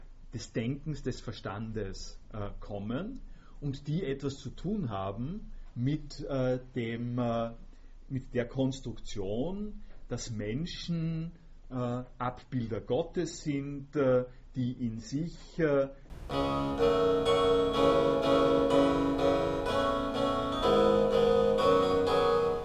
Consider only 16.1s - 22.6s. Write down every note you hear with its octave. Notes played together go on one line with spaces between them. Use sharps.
C#2 C#3 G#3
F#2 D#3 A3
F#2 D#3 A3 C#6
D#2 C#3 E3 A3 C#4
D#2 C#3 E3 A3 C#4
F#2 C#3 E3 B5
F#2 C#3 E3
B2 A3 C#4 B4
B2 A3 C#4
D#4
G#2 D#3 G#3 B3 E4
G#2 D#3 G#3 B3
F#2 D#3 F#3 B3 F#4
F#4
D#3 F#3 B3 G#4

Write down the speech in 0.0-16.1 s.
des Denkens, des Verstandes äh, kommen und die etwas zu tun haben mit, äh, dem, äh, mit der Konstruktion, dass Menschen äh, Abbilder Gottes sind, äh, die in sich